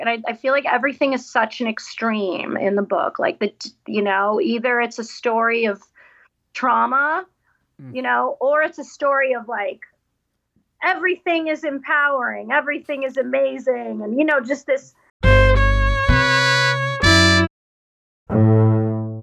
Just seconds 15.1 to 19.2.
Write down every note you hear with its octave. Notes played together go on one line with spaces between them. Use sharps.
G1 C5
C#5
C3 B4
F#2 F#3 E4 D5
A2